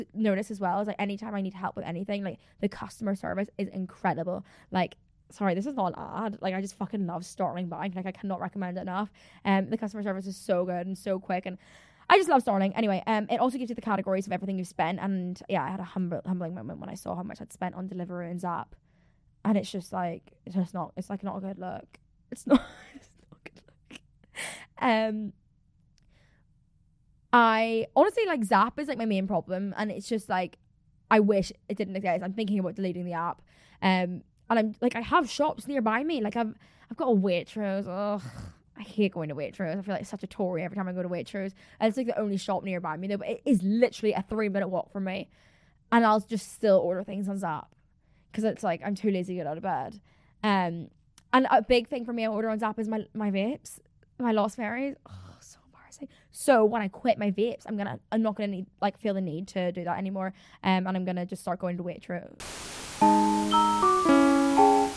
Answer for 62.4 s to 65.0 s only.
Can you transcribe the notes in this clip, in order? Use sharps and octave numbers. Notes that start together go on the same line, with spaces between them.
G#3 D#4 A5
A#5 E6 G7
F#4 D6
C#4 E4
G#4 G5 A5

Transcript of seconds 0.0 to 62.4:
noticed as well is like anytime I need help with anything, like the customer service is incredible. Like, sorry, this is not an ad. Like, I just fucking love Starling Bank. Like, I cannot recommend it enough. Um, the customer service is so good and so quick, and I just love Starling. Anyway, um, it also gives you the categories of everything you've spent, and yeah, I had a humble, humbling moment when I saw how much I'd spent on Deliveroo and Zapp and it's just like it's just not it's like not a good look. It's not it's not a good look. Um i honestly like Zapp is like my main problem. And it's just like i wish it didn't exist. I'm thinking about deleting the app. Um and i'm like i have shops nearby me. Like i've i've got a waitrose. Ugh. I hate going to Waitrose. I feel like such a Tory every time I go to Waitrose. And it's like the only shop nearby me though, but it is literally a three minute walk from me. And I'll just still order things on Zapp because it's like I'm too lazy to get out of bed. Um, and a big thing for me I order on Zapp is my my vapes, my Lost Marys. Oh, so embarrassing. So when I quit my vapes, I'm gonna I'm not gonna need like feel the need to do that anymore. Um, and I'm gonna just start going to Waitrose.